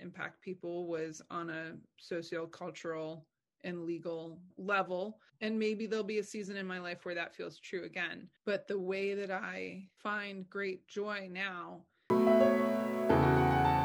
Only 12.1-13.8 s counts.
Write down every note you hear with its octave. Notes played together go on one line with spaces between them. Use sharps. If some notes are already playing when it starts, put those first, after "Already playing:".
Already playing: B2 F#3 A3 B5
E5
C#5
E2 C#3 E3 A4
F#4
F#5
F#5
A5